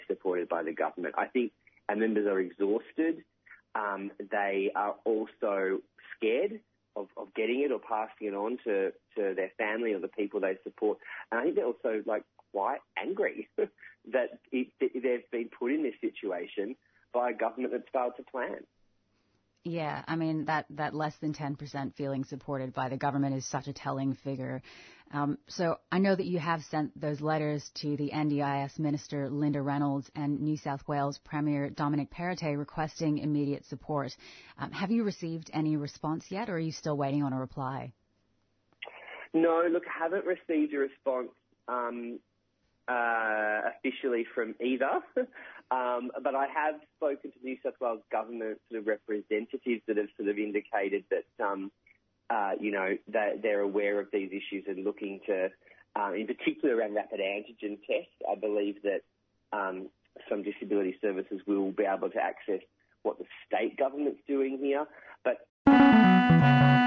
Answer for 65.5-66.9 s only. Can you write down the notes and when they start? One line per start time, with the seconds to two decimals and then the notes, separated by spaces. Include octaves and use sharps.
65.67 B3 C#4
65.80 C#4
65.92 A3
66.04 F#3
66.30 E3
66.41 C#3 B3
66.61 C#3